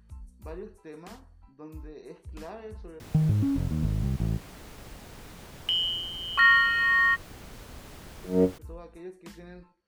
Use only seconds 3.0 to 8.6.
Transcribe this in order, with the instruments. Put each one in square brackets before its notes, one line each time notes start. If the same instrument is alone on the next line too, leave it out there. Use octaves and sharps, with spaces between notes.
[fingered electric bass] D#3
G#2
C#4
F1
D#2
G#1
C2
A1
[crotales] F#7 G7
C#6 F6 A#6
[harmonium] F#2